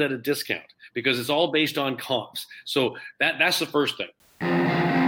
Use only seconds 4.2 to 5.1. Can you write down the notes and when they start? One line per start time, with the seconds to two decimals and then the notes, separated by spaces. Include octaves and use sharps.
4.41 E2 F3 C4
4.66 D3 E3 F3 F5
4.90 C4 D#4 E4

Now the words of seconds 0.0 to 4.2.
at a discount because it's all based on comps. So that that's the first thing.